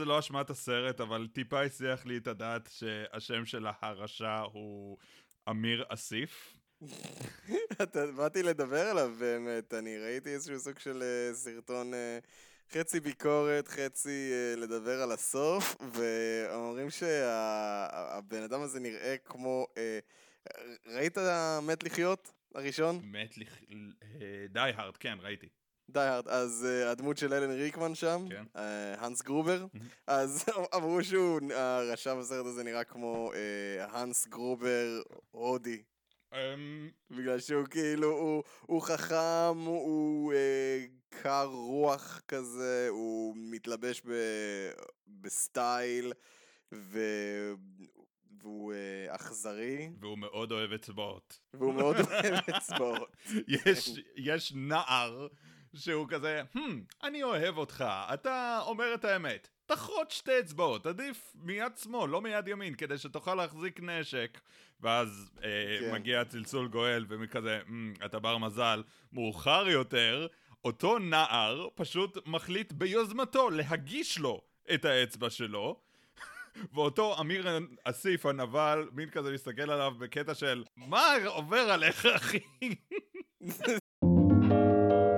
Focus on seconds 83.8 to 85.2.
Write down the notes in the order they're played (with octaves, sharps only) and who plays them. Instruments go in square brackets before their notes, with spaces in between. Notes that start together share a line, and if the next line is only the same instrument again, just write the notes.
[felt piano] F2
G2
[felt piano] G#2 [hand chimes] B3
[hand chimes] D#4 G#4 D5 F5
G#4
B4 D5 F5